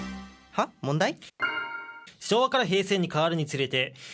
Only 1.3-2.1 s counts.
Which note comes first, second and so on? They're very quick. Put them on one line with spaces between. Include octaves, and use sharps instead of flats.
C7 F6 C#7 A#5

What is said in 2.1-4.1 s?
昭和から平成に変わるにつれて、